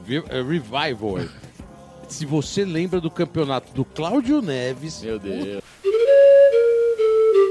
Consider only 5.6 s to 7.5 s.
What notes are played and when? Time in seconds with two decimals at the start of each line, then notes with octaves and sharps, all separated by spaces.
5.84 G4
5.92 A4
5.98 A#4
6.06 C#5
6.52 A#4
6.98 A4
7.33 G4